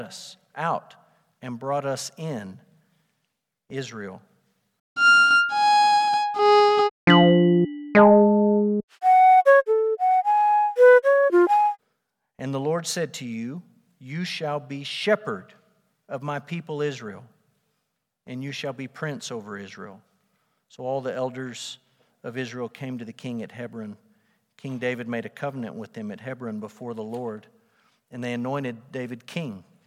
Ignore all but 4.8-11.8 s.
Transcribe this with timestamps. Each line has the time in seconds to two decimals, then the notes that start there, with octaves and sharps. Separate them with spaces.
4.99 F6
5.53 G#5
6.37 G#4
7.07 F3 D4 B6 F#7
7.95 G#3 G#4 D#5 A5
9.03 F#5
9.46 C#5
9.67 A4
9.99 F#5
10.25 G#5
10.78 B4
11.04 C#5
11.32 F4
11.48 G#5